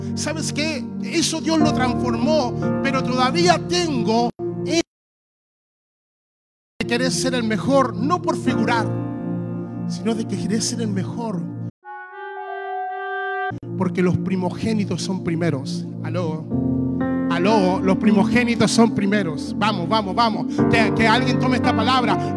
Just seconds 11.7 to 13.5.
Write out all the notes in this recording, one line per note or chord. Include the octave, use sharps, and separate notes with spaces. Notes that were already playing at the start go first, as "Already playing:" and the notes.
F#4 G#5
G4
G4 F#5
F5
F#5
G4